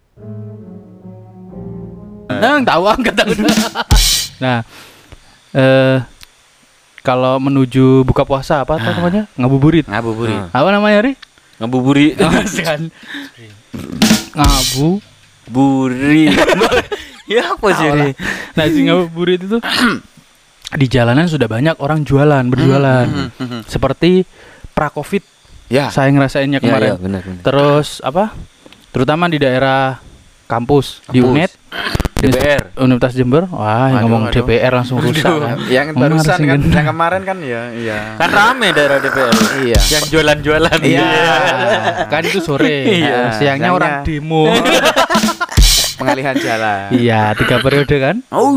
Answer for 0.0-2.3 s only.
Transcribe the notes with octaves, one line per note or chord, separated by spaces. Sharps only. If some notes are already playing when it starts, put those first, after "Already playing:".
A2 G#3 A3
G#2 F#3
A2 F#3
A#1 D#2 G#2 F3 G3
G#3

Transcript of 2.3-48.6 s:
Nah, tahu angkat tahu. nah, eh kalau menuju buka puasa apa tuh namanya? Ngabuburit. Ngabuburit. Ah. Apa namanya, Ri? Ngabuburi. Kan. Ngabu. Buri. ya apa sih ini? Nah, si ngabuburit itu di jalanan sudah banyak orang jualan, berjualan. Mhm. Seperti pra-Covid Ya. saya ngerasainnya Ya, kemarin. ya, benar benar. Terus apa? Terutama di daerah kampus, di Kampus. UNED, DPR. Universitas Jember. Wah, yang Aduh, ngomong aduh. DPR langsung rusak. kan. Yang Ngomong barusan harus kan, yang kemarin kan ya, iya. Kan rame daerah DPR. Iya. Yang jualan-jualan. Iya. kan itu sore. Iya, Siangnya siangnya. orang demo. Pengalihan jalan. iya, tiga periode kan. Oh,